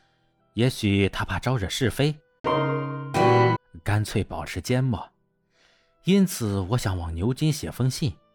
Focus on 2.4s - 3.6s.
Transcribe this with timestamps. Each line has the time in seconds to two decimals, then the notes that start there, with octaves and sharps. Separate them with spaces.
2.44 C#3 D#4 A#4 C6
3.14 A#2 E3 G3 F#4 G5 B5